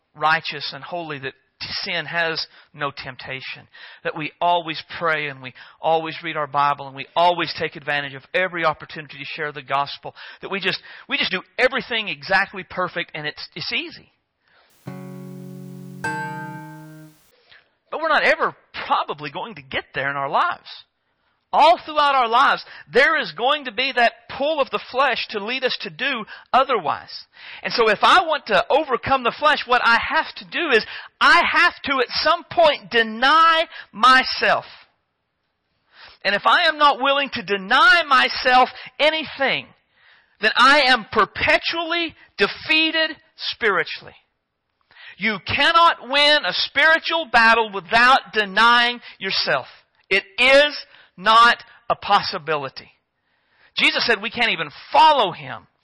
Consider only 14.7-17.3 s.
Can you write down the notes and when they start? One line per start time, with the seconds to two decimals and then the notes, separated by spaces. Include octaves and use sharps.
14.87 C#3 F#3
16.04 D#3 A5 G6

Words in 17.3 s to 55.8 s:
But we're not ever probably going to get there in our lives. All throughout our lives, there is going to be that pull of the flesh to lead us to do otherwise. And so if I want to overcome the flesh, what I have to do is I have to at some point deny myself. And if I am not willing to deny myself anything, then I am perpetually defeated spiritually. You cannot win a spiritual battle without denying yourself. It is not a possibility. Jesus said we can't even follow Him